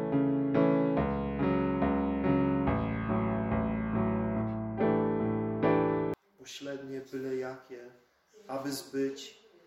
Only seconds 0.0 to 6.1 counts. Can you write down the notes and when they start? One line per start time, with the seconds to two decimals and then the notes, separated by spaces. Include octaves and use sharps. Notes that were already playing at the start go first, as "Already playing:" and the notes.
Already playing: C#3 E3 A3 C#4
0.12 C#3
0.54 E3 A3 C#4
0.97 C#2
1.39 C#3 F#3
1.82 C#2
2.24 C#3 F#3
2.67 A1
3.09 A2 F#3
3.51 A1
3.93 A2 F#3
4.36 A2
4.78 E3 A3 D4 G4
5.20 A2
5.63 E3 A3 D4 G4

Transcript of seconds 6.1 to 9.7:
pośrednie, byle jakie, aby zbyć,